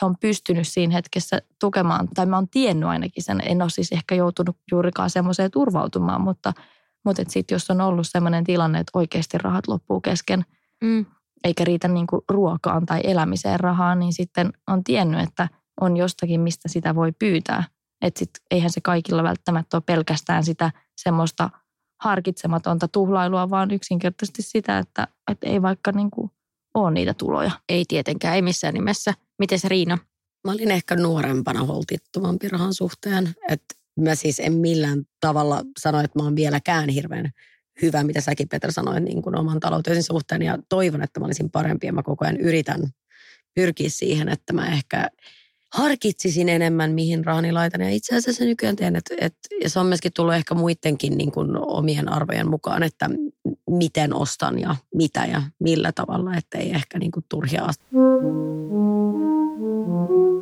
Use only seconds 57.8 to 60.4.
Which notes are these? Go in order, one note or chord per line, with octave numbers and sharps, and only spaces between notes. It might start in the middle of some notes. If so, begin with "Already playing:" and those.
C4
D#3
G#3
D#4
A3
F3
F#4